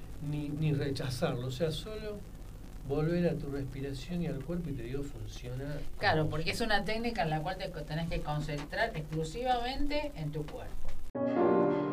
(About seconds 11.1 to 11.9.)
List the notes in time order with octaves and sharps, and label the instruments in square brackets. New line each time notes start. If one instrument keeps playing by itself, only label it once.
[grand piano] B2 [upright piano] C#4
[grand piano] F#3 A#3 D4 G4 [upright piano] F4
[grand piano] D3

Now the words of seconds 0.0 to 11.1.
ni, ni rechazarlo. O sea, solo volver a tu respiración y al cuerpo y te digo, funciona. Claro, porque es una técnica en la cual te tenés que concentrar exclusivamente en tu cuerpo.